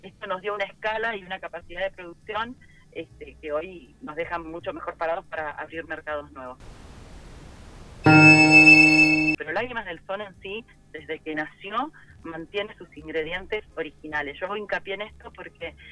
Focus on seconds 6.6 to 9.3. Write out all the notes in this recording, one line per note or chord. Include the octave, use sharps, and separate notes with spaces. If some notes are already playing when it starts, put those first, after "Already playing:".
D#3 C#7 E7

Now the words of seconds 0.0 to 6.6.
nos dio una escala y una capacidad de producción este, que hoy nos dejan mucho mejor parados para abrir mercados nuevos.